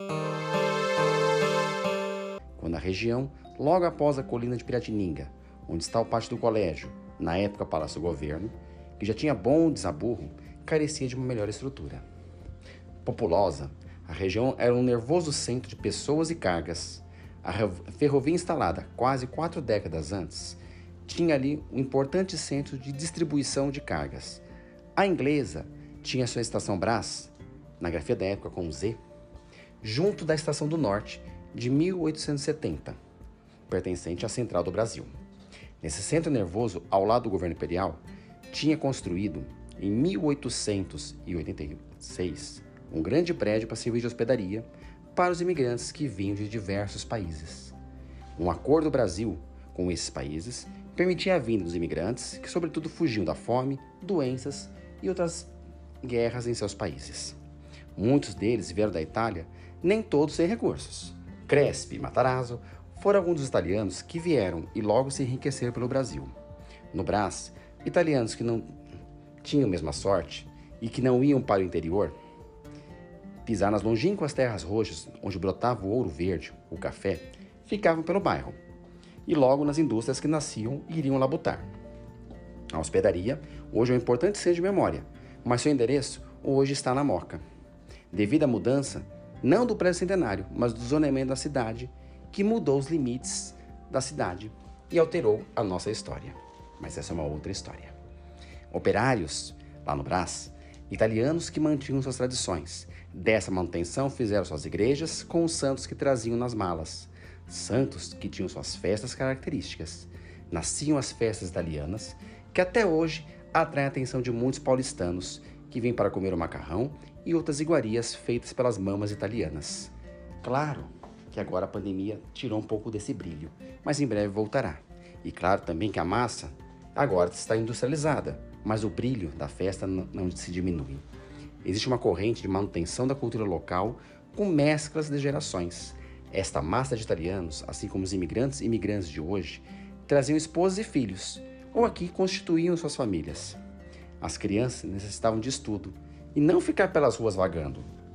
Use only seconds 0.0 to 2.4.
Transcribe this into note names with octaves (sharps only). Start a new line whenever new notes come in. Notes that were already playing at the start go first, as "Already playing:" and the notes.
Already playing: G3
D#3 A4 C5
G3
D#3
G3
G3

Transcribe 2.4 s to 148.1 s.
quando a região, logo após a colina de Piratininga, onde está o pátio do colégio, na época Palácio Governo, que já tinha bom desaburro, carecia de uma melhor estrutura. Populosa, a região era um nervoso centro de pessoas e cargas. A ferrovia instalada quase quatro décadas antes tinha ali um importante centro de distribuição de cargas. A inglesa tinha sua estação Brás, na grafia da época com Z, junto da estação do Norte de 1870, pertencente à Central do Brasil. Nesse centro nervoso, ao lado do governo imperial, tinha construído, em 1886, um grande prédio para servir de hospedaria para os imigrantes que vinham de diversos países. Um acordo do Brasil com esses países permitia a vinda dos imigrantes que, sobretudo, fugiam da fome, doenças e outras guerras em seus países. Muitos deles vieram da Itália, nem todos sem recursos. Crespi e Matarazzo foram alguns dos italianos que vieram e logo se enriqueceram pelo Brasil. No Brás, italianos que não tinham a mesma sorte e que não iam para o interior, pisar nas longínquas terras roxas onde brotava o ouro verde, o café, ficavam pelo bairro e logo nas indústrias que nasciam iriam labutar. A hospedaria hoje é um importante centro de memória, mas seu endereço hoje está na Moca. Devido à mudança, não do prédio centenário, mas do zoneamento da cidade, que mudou os limites da cidade e alterou a nossa história. Mas essa é uma outra história. Operários, lá no Brás, italianos que mantinham suas tradições. Dessa manutenção fizeram suas igrejas com os santos que traziam nas malas. Santos que tinham suas festas características. Nasciam as festas italianas, que até hoje atraem a atenção de muitos paulistanos que vêm para comer o macarrão e outras iguarias feitas pelas mamas italianas. Claro, que agora a pandemia tirou um pouco desse brilho, mas em breve voltará. E claro também que a massa agora está industrializada, mas o brilho da festa não se diminui. Existe uma corrente de manutenção da cultura local com mesclas de gerações. Esta massa de italianos, assim como os imigrantes e imigrantes de hoje, traziam esposas e filhos, ou aqui constituíam suas famílias. As crianças necessitavam de estudo e não ficar pelas ruas vagando.